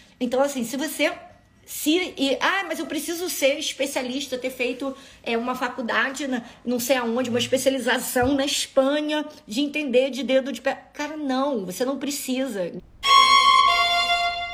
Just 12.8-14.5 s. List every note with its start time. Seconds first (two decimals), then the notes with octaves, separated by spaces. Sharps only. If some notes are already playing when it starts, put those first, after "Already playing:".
13.04 C6 C#6
13.68 F5